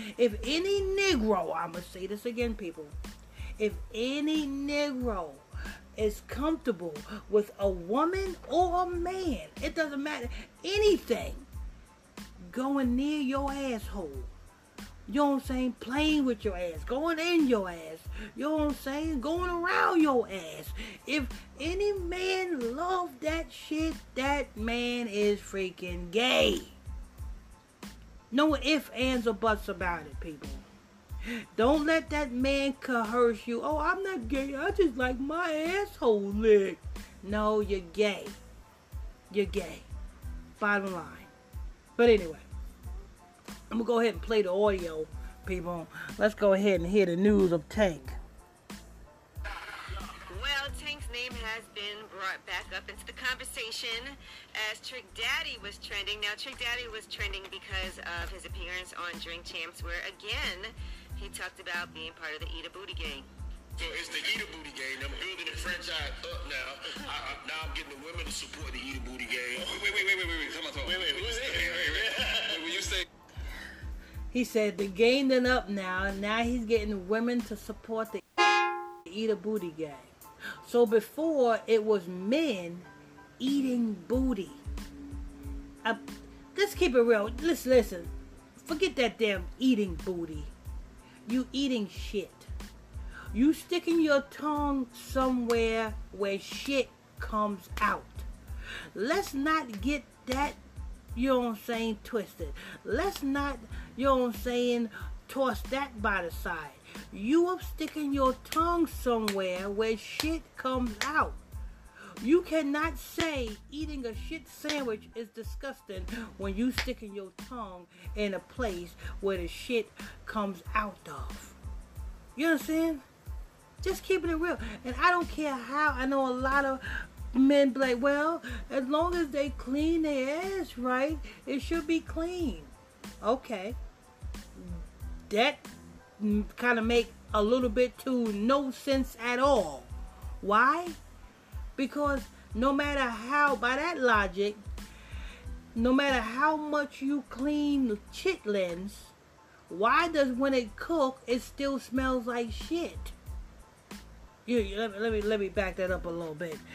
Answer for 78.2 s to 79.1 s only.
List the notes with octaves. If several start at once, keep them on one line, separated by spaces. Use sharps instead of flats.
F4 G#4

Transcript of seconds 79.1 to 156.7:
Eat a Booty gang. So before it was men eating booty. Uh, let's keep it real. Listen, listen. Forget that damn eating booty. You eating shit. You sticking your tongue somewhere where shit comes out. Let's not get that you know what I'm saying, twisted. Let's not, you know what I'm saying, toss that by the side. You are sticking your tongue somewhere where shit comes out. You cannot say eating a shit sandwich is disgusting when you sticking your tongue in a place where the shit comes out of. You understand? Just keeping it real. And I don't care how I know a lot of men be like, well, as long as they clean their ass right, it should be clean. Okay. That kind of make a little bit too no sense at all. Why? Because no matter how, by that logic, no matter how much you clean the chitlins, why does when it cook it still smells like shit? You, let, me, let me let me back that up a little bit.